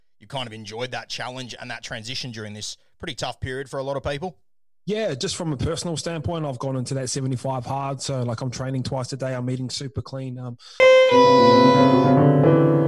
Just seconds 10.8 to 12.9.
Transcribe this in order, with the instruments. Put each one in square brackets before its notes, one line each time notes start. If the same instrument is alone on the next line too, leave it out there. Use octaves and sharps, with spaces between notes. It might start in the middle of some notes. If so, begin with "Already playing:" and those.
Already playing: [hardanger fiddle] C5
[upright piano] C3 [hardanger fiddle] B4
[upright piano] C#3
A#2
C3
C#3
C#3
C3
B2
C#3
D3
E3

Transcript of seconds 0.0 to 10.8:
you kind of enjoyed that challenge and that transition during this pretty tough period for a lot of people. Yeah, just from a personal standpoint, I've gone into that 75 hard. So like I'm training twice a day. I'm eating super clean. Um,